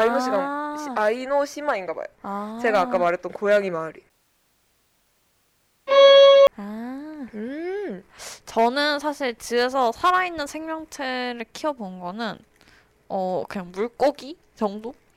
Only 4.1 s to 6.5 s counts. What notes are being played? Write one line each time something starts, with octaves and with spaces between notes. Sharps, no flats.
C#5